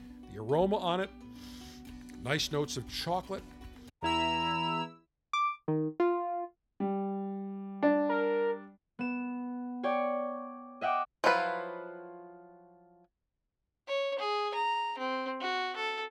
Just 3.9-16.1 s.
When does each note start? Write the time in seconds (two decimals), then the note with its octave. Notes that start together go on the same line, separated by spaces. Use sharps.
4.02 E2 E4 A#5 E6
5.33 D6
5.68 D#3
6.00 F4
6.80 G3
7.83 D4
8.09 A#4
8.99 B3 E7
9.83 C#5 D5 G5 C#6
10.81 D#5 E5 F#5 G5 D6
11.24 F3 F#3 E4 F4 B4
13.88 C#5
14.19 G#4
14.55 A#5
14.98 C4
15.41 F#4
15.76 A4